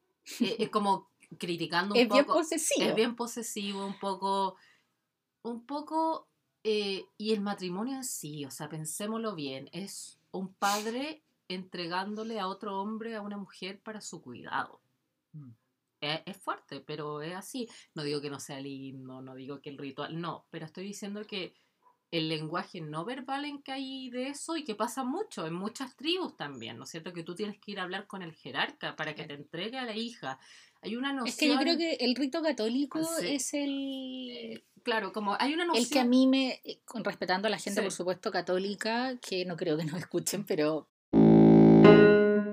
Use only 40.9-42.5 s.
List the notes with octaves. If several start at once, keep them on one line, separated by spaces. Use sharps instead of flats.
A1
G#3